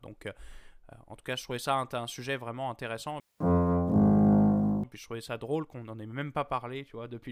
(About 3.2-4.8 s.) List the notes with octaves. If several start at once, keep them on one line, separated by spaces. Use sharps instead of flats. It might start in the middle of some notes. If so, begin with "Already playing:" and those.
F2
G#1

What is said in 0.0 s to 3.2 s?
Donc euh, en tout cas, je trouvais ça un, sujet vraiment intéressant.